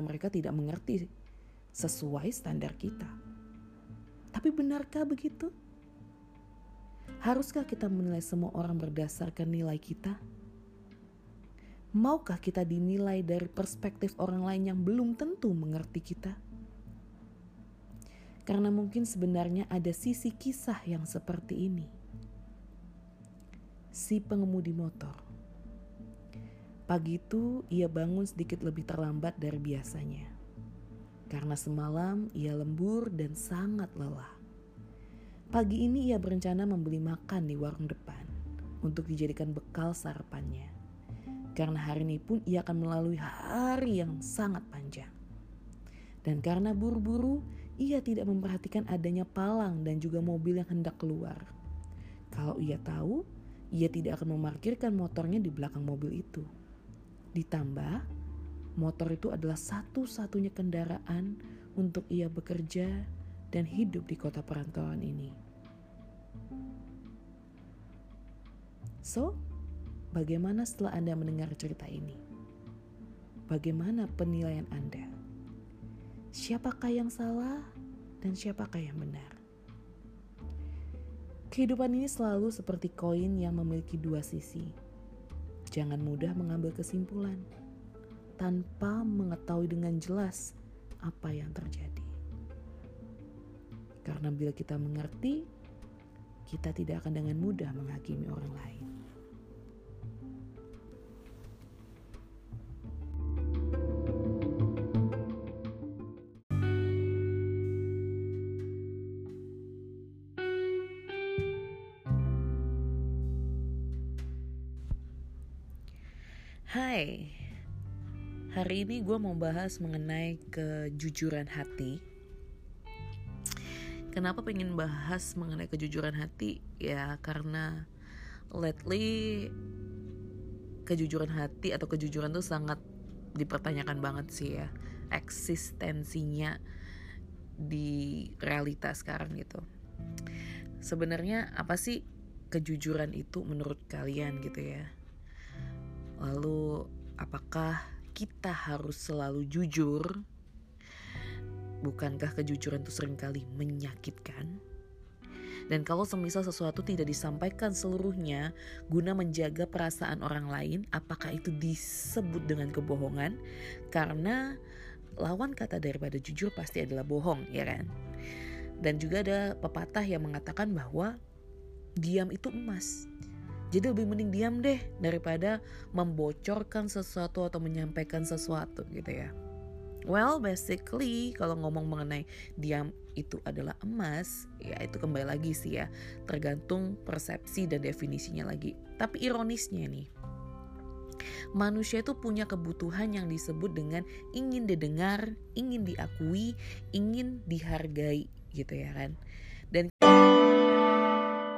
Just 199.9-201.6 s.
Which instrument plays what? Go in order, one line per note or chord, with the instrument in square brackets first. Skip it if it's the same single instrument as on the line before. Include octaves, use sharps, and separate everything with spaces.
[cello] G3 [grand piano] B3 D4
[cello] A3